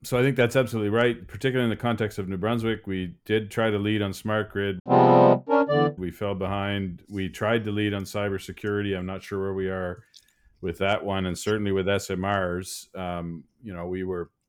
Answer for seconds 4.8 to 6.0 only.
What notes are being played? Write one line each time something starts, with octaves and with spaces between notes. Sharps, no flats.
C3 F3 G3 G#3 B3 C4
C#4 D4 A#4
E2 D3 D5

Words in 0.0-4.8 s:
So I think that's absolutely right, particularly in the context of New Brunswick. We did try to lead on smart grid.